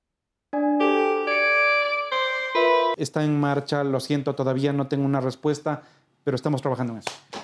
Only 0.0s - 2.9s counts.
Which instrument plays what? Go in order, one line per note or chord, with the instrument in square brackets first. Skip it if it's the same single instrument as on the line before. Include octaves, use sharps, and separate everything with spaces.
[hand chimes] D4 D5 G#5
[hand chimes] F#4 A4 C5 [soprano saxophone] G4
[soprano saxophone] D5 [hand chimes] G#6 C#7
[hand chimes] D6
[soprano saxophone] C5
[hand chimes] F4 A#4 E5 [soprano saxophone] B4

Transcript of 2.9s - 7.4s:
Está en marcha, lo siento, todavía no tengo una respuesta, pero estamos trabajando en eso.